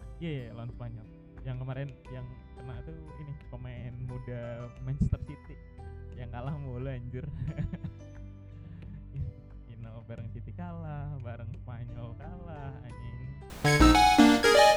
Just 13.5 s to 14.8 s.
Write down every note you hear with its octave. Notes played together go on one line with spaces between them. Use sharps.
D3 G#6 C#7
A#1 D#4 E6
F#5 G#5
A#3 D4
G#4 A#4 G#6
D5 D#5 G#5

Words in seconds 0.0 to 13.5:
Iya yeah, yeah, lawan Spanyol. Yang kemarin yang kena tuh ini pemain muda Manchester City. Yang kalah mulu anjir final bareng City kalah bareng Spanyol kalah anjing.